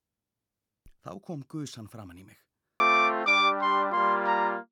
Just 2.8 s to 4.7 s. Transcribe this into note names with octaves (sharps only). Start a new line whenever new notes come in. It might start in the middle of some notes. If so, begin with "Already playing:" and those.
Already playing: A3 C4 F4 D6
G3 D4 G4 D6
C6
G3 A#3 F4 C6
A#5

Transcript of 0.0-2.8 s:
Þá kom Guðsan framann í mig